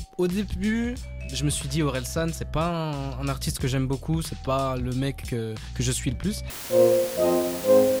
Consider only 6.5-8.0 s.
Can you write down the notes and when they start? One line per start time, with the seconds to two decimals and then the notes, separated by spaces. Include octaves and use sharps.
6.71 A#2 A#3 C5
7.17 F2 F3 C4 D#5
7.64 G#2 G#3 C4 C5